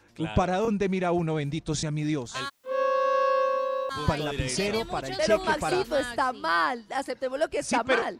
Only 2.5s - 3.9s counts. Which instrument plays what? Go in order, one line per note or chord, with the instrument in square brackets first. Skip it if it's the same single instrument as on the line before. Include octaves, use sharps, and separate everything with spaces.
[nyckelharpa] C5 C#5